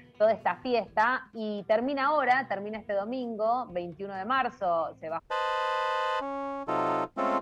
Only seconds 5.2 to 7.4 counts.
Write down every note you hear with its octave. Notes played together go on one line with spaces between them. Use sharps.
B4 C5 D#5 A5 B5
C#4
C3 F#3 D#4 F4 A4
G#3 A3 C4 C#4 F4 A4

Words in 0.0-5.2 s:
toda esta fiesta, y termina ahora, termina este domingo, 21 de marzo, se va a